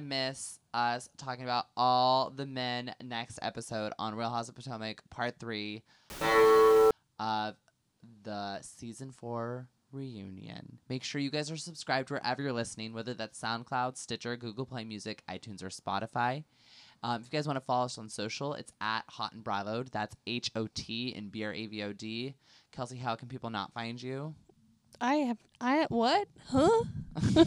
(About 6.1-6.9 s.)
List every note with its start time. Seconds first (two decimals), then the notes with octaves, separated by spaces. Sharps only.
6.21 A2